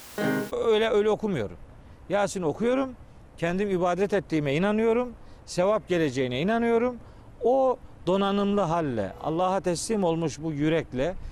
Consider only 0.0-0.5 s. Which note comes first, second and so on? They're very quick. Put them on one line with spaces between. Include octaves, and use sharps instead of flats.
G#3 D#3 C3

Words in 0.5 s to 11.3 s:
Öyle öyle okumuyorum. Yasin okuyorum. Kendim ibadet ettiğime inanıyorum. Sevap geleceğine inanıyorum. O donanımlı halle, Allah'a teslim olmuş bu yürekle,